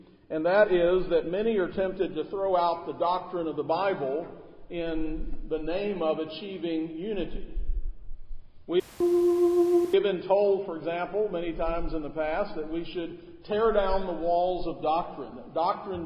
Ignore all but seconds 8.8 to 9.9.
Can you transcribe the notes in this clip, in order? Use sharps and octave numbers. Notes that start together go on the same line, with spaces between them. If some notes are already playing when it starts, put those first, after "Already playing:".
F4